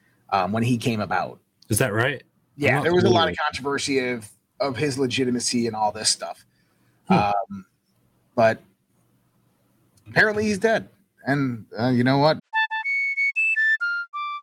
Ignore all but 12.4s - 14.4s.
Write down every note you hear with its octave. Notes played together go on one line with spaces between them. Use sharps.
A5
A5
C#7
C#7
E7
A6
F6
D6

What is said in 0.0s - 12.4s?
um, when he came about. Is that right? Yeah, there was a lot of controversy of of his legitimacy and all this stuff. Um, but apparently he's dead. And uh, you know what?